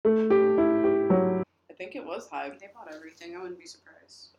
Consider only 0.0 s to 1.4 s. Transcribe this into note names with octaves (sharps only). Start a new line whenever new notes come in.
A3
G4
E4
G4
F#3